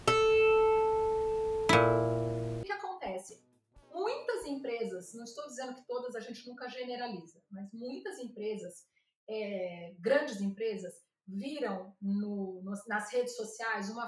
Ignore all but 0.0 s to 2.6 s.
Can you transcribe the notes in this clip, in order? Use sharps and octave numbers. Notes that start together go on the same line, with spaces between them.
A4
A#2 E4